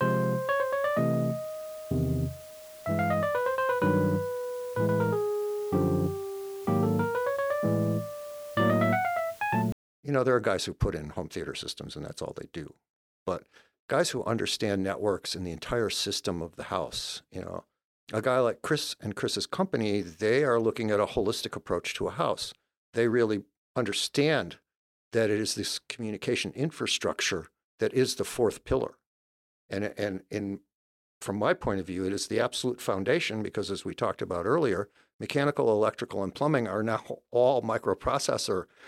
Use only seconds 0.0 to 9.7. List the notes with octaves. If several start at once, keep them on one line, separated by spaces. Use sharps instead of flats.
C3 F3 G#3 C5
C#5
C5
C#5
D5
C3 E3 A3 D#5
E2 C3 D#3
G2 E3 G#3 E5
F5
D#5
D5
B4
C5
C5
B4
G2 D#3 F#3 B4
A2 E3 G#3 B4
B4
A#4
G#4
F#2 D3 F3 G4
G#2 D#3 F#3 A#3 G4
A4
A#4
B4
C#5
C#5
D5
A2 E3 G#3
A2 F#3 A#3 D5
D#5
E5
F#5
F5
E5
G#5
A#2 F#3 A3 A5